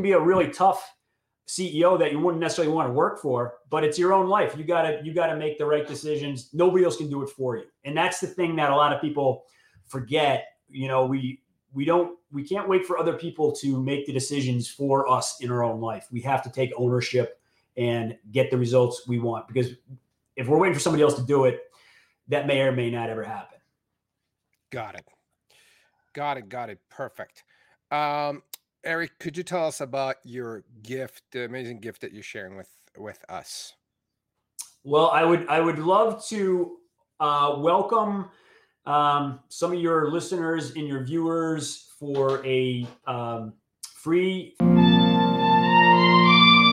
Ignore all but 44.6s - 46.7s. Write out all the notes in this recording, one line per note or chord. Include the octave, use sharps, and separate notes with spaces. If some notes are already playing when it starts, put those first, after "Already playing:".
Already playing: C2 A#2 F3 A#3
A5
A#2 F3 A#3 A5
A#5
C6
D6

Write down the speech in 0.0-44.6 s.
be a really tough CEO that you wouldn't necessarily want to work for, but it's your own life. You gotta you gotta make the right decisions. Nobody else can do it for you, and that's the thing that a lot of people forget. You know, we we don't we can't wait for other people to make the decisions for us in our own life. We have to take ownership and get the results we want because if we're waiting for somebody else to do it, that may or may not ever happen. Got it. Got it. Got it. Perfect. Um, Eric, could you tell us about your gift, the amazing gift that you're sharing with with us? Well, I would I would love to uh, welcome um, some of your listeners and your viewers for a um, free